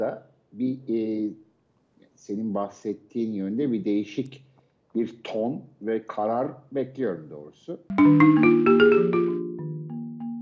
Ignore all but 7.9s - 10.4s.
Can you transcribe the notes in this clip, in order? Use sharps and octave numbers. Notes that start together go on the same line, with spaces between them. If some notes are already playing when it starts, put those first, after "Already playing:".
Already playing: G3
D4
D#3
D#4
A#3
F4
A#3 G4
G#4
G4
F3
F4
D4
D#3
A#3
A#3